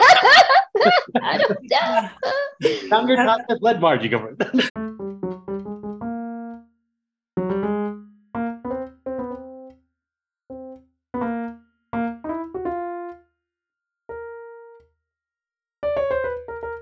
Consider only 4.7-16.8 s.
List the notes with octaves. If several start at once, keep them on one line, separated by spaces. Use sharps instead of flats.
A3
G3
F#3
G3
G#3
G#3
A#3
F#3
G3
G#3
A#3
B3
C4
C4
B3
C4
C4
B3
A#3
A#3
D#4
E4
F#4
F4
A#4
D5
C#5
C5
B4
A#4
A#4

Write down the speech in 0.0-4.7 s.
I don't know. Younger Tasha, let Margie go first.